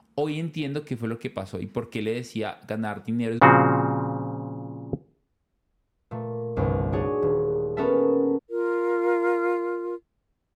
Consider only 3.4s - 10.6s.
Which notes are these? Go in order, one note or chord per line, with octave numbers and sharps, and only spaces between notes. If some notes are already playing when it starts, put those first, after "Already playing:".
A#2 C#3 F3 C4 F#4 G#4
A#2 A3
G1 C2 G2
D4 D#4 F#4 G#4 C#5 D5
D#1
B3 C#4 A4 A#4 E5 A5
F4 A#4